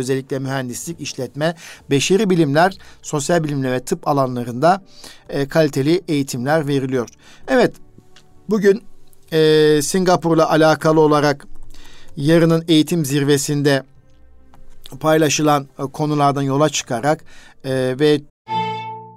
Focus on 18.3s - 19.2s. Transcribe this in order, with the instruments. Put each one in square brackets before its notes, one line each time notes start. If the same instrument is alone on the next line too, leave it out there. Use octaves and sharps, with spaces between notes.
[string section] A#2 F3 A4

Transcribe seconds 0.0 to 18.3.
özellikle mühendislik, işletme, beşeri bilimler, sosyal bilimler ve tıp alanlarında e, kaliteli eğitimler veriliyor. Evet Bugün e, Singapur'la alakalı olarak yarının eğitim zirvesinde paylaşılan e, konulardan yola çıkarak e, ve